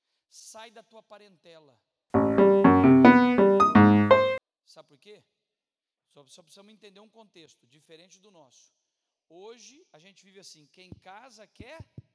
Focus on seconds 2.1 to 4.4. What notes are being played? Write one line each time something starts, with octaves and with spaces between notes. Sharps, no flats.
A1
G3
F#2
C3
B3
G3
D#6
G#2
C5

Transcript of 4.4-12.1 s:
Sabe por quê? Só, só precisamos entender um contexto diferente do nosso. Hoje a gente vive assim: quem casa quer